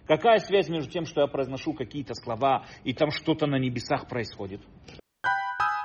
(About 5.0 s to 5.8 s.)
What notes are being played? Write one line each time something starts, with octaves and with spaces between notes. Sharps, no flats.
G5 B5 F#6 G6
G#5 B5 D#6 E6 G6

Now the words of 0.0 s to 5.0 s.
Какая связь между тем, что я произношу какие-то слова, и там что-то на небесах происходит?